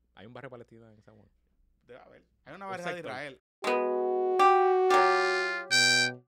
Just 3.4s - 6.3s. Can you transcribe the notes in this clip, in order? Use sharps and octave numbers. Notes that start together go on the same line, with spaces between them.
G#3 B3 F#4
G4
F#3 F4 G4
B2 G5